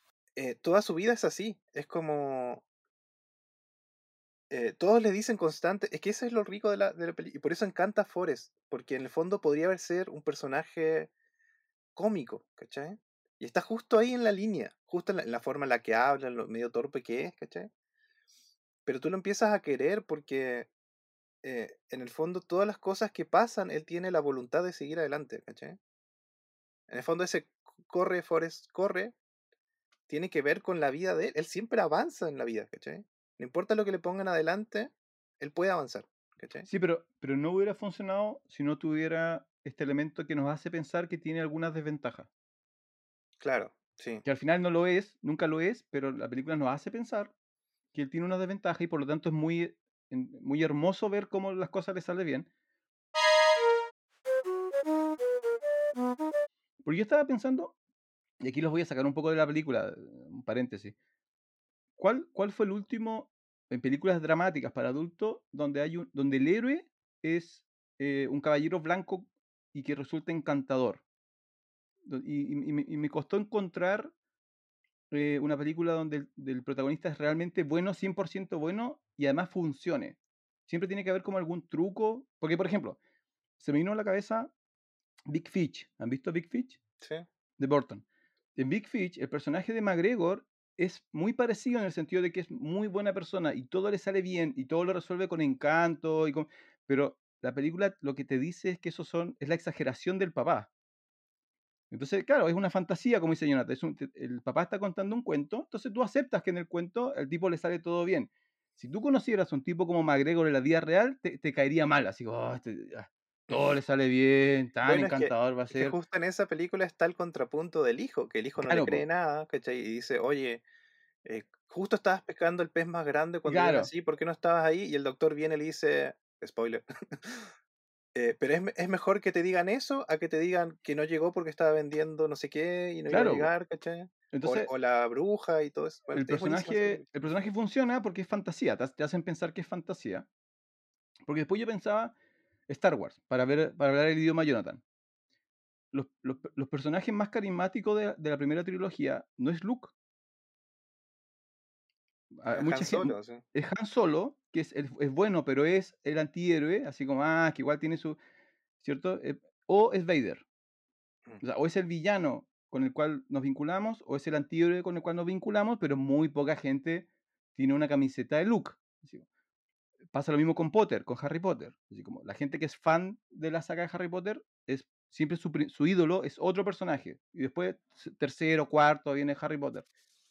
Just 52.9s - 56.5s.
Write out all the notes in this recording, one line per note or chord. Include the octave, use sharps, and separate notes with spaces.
D#5 A#5 B5 G#6 C7
A#4
C5
F#4
C#5
D#4
B4
A#4
D5
B3
D#4
D5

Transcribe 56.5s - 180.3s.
Porque yo estaba pensando, y aquí los voy a sacar un poco de la película, un paréntesis. ¿Cuál, cuál fue el último en películas dramáticas para adultos donde, hay un, donde el héroe es eh, un caballero blanco y que resulta encantador? Do- Y, y- y me, y me costó encontrar eh, una película donde el, protagonista es realmente bueno, 100% bueno y además funcione. Siempre tiene que haber como algún truco. Porque, por ejemplo, se me vino a la cabeza Big Fish. ¿Han visto Big Fish? Sí. de Burton. En Big Fish, el personaje de McGregor es muy parecido en el sentido de que es muy buena persona y todo le sale bien y todo lo resuelve con encanto, y con... pero la película lo que te dice es que eso son, es la exageración del papá. Entonces, claro, es una fantasía, como dice Jonathan. es el papá está contando un cuento, entonces tú aceptas que en el cuento el tipo le sale todo bien. Si tú conocieras a un tipo como McGregor en la vida real, te, caería mal, así, "Oh, todo le sale bien, tan Bueno, es que- encantador va a Es que ser. justo en esa película está el contrapunto del hijo, que el hijo no Claro, le cree po. nada, ¿cachai? Y dice, oye, eh, justo estabas pescando el pez más grande cuando Claro. nací, ¿por qué no estabas ahí? Y el doctor viene y le dice, spoiler, eh, pero es, es mejor que te digan eso a que te digan que no llegó porque estaba vendiendo no sé qué y no Claro, iba a llegar, ¿cachai? O- Entonces, o, la bruja y todo eso. Bueno, el, personaje, el personaje funciona porque es fantasía, te hacen pensar que es fantasía. Porque después yo pensaba Star Wars, para, ver, para hablar el idioma Jonathan. Los, los- los personajes más carismáticos de, de la primera trilogía no es Luke. Han mucha gen- Solo, sí. es Han Solo, que es, el- es bueno, pero es el antihéroe, así como, ah, que igual tiene su. ¿Cierto? Eh, o es Vader. Mm. O sea, o es el villano con el cual nos vinculamos, o es el antihéroe con el cual nos vinculamos, pero muy poca gente tiene una camiseta de Luke. Así pasa lo mismo con Potter, con Harry Potter. Así como la gente que es fan de la saga de Harry Potter es siempre su, su ídolo es otro personaje. Y después, tercero, cuarto, viene Harry Potter.